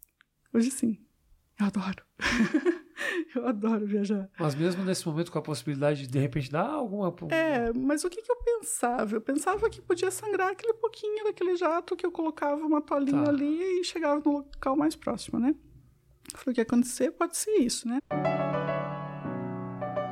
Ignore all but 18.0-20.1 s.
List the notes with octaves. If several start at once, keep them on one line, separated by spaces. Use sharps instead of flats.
D3 F#3 C#4 D5 F#5
E5 G#5
C#5 E5
B4 D5
C#5 E5
B2 F#3 C#4
D5 F#5
D5 F#5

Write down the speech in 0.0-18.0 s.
Hoje sim. Eu adoro. eu adoro viajar. Mas mesmo nesse momento com a possibilidade de de repente dar alguma. É, mas o que, que eu pensava? Eu pensava que podia sangrar aquele pouquinho daquele jato que eu colocava uma tolinha tá. ali e chegava no local mais próximo, né? Falei, o que acontecer pode ser isso, né?